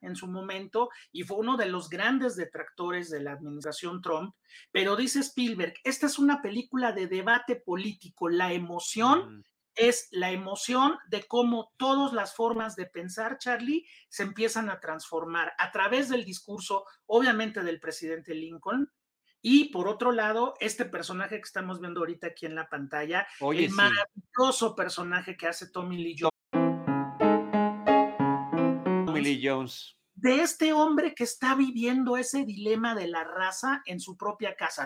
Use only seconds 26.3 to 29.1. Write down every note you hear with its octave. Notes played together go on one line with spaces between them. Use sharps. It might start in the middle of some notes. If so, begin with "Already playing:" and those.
E3 C4
C#3
G#3 D#4 A4
G#3
C#4 G#4 D#5
C#3
E3 C4
F#3